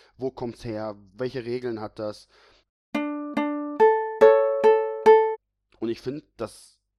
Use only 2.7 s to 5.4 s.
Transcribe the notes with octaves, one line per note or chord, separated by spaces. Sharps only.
D4
D4
A4
A4 C#5
A4
A4